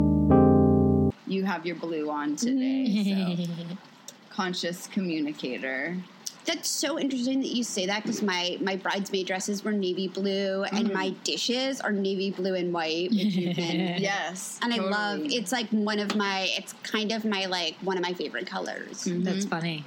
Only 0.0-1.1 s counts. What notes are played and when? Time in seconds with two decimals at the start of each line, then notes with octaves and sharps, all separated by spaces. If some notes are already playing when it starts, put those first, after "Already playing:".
Already playing: D#2 D#3 G#3 D4
0.29 F2 D3 G#3 C4 G4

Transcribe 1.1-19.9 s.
You have your blue on today, so conscious communicator. That's so interesting that you say that because my, my bridesmaid dresses were navy blue and Mm-hmm. my dishes are navy blue and white, which you can. Yes, And I love it's like one of my it's kind of my like one of my favorite colors. That's funny.